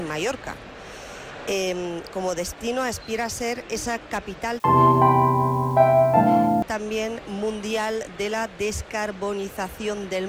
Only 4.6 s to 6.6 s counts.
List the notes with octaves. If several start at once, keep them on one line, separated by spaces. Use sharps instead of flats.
E2 C3 E3 A5 C6
G5 B5
E5 G5
A2 E3 B3 D4 F5 A5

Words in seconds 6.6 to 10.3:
también mundial de la descarbonización del